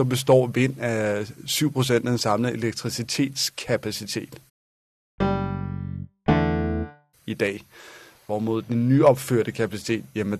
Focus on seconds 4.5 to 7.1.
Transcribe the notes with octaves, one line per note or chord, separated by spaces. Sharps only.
F#1 G3
E2 D3 E3 A3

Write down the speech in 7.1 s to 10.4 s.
i dag. Hvorimod den nyopførte kapacitet, jamen